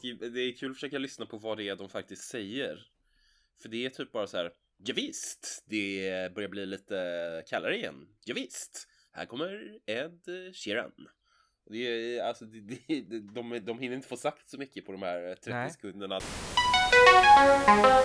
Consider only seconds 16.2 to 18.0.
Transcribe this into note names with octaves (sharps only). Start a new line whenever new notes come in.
B5
F#5
B4
F#4
G#5
C#4
G#3
C4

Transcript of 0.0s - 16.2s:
och det är kul att försöka lyssna på vad det är de faktiskt säger. För det är typ bara så här. Ja, visst, det börjar bli lite kallare igen. Ja, visst, här kommer Ed Sheeran. Det är, alltså, det, det, de, de hinner inte få sagt så mycket på de här 30 Nej. sekunderna